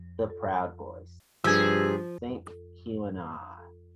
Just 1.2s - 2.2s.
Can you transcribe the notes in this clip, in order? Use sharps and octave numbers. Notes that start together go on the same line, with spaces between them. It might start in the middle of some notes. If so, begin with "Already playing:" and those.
G2 C3 F3 G#4 E6 G#6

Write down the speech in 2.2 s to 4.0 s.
Think QAnon.